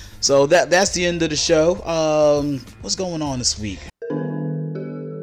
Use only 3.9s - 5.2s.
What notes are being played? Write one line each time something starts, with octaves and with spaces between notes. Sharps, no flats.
A#4
D#3 G3 B3 D4 A4 B4
G4 A4